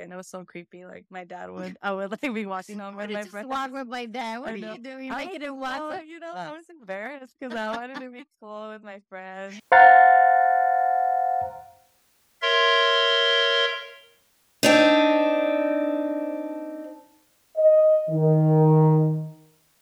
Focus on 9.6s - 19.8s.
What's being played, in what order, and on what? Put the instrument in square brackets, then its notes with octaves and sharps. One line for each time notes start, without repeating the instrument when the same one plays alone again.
[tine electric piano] C5 F5 F#5 A#5 A6
[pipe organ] A#4 C#5 E5 C6
[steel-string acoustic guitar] C4 D4 D#4
[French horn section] D#5
D#3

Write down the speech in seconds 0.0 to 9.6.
And it was so creepy. Like my dad would, I would like be watching home with my just friends. walk with my dad. What are you doing? Making him walk. Oh, you know, I was embarrassed because I wanted to be cool with my friends.